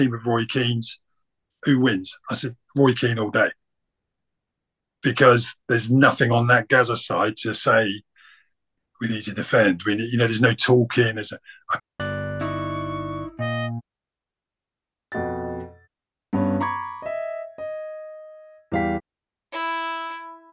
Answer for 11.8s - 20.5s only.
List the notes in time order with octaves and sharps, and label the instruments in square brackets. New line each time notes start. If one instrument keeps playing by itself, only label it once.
[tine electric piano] G1 D5 F#6
[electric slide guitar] D#4 E4 [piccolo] C#6
[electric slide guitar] A#2 [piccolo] D#5
[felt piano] F2 B2 F#5 A6
[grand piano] G2 B3 C#4
A#5 B5 C#6 D6 G#6
D#5 E5
D#5
E2 G3 F5 G5 B6
[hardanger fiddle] E4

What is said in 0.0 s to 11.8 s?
a team of Roy Keanes, who wins? I said, Roy Keane all day because there's nothing on that Gaza side to say we need to defend. We need, you know, there's no talking. There's a, a